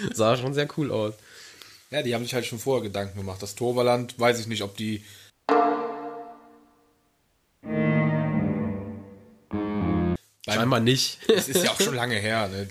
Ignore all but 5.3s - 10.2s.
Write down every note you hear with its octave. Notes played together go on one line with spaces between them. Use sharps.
D3 A#3
D2 A2 D#3 A#3
D2 G2
G#2
F2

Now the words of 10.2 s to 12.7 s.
Scheinbar nicht. Es ist ja auch schon lange her, ne?